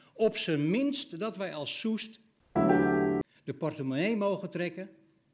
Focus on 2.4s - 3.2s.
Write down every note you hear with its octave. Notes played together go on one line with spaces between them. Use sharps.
E2 D3 F#3 A3 E4
G4